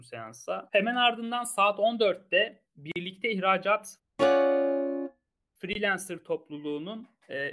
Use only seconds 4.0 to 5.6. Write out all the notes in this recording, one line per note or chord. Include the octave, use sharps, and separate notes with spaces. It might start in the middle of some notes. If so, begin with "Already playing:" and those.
C#4 F4 G#4 C#5 D5 F#5